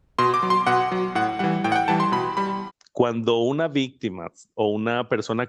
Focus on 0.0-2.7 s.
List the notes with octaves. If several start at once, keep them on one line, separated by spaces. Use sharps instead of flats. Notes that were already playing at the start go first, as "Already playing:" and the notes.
B2 C6
D6
F#3
C6
B2 F#5
F#3
A2 F#5
E3 G3 F#5
A2 G5
F#5
G5
E3 G3 A5
C6
B2 B5
G3 B5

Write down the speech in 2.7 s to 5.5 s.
cuando una víctima o una persona